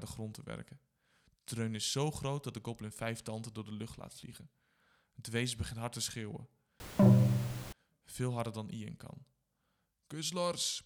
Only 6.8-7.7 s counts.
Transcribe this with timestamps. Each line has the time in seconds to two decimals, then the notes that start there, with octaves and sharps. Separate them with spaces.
6.99 G3
7.02 B2
7.05 G#2